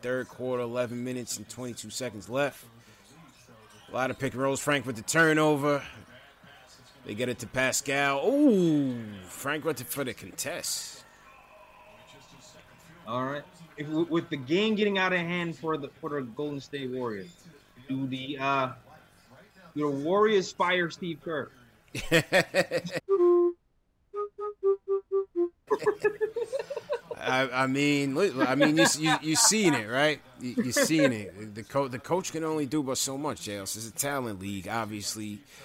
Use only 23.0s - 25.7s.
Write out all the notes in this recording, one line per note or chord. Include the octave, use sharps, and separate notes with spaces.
G4
F4
G#4
G#4
G4
G4
G4
F4